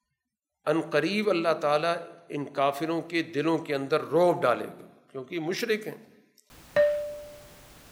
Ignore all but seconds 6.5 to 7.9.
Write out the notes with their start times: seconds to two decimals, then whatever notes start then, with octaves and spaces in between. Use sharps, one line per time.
6.76 D5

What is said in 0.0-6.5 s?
ان قریب اللہ تعالیٰ ان کافروں کے دلوں کے اندر روب ڈالے گا، کیونکہ مشرق ہیں۔